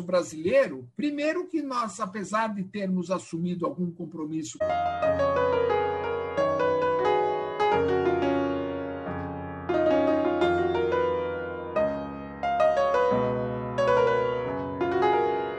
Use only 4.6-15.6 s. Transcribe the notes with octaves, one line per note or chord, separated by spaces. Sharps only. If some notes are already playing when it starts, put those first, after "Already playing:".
Already playing: F2 D#3 D#5
F5
F5
F2 C#3 D#5
C#5
B4
A#4
G#4
A#4
F#2 D#3 C#5
B4
B4
F#4
G#4
G#4
F2 C#3 A#4
F#4
F4
C#4
F2 C#3
F4
D#4
D#4
C#4
D#4
F4
F2 D#3 F4
F#4
A#4
B4
C#2 C#3 D#5
F5
D#5
C#5
B4
C#2 B2
C#5
B4
A#4
B4
F#2 C#3
F4
F#4
G#4
A#4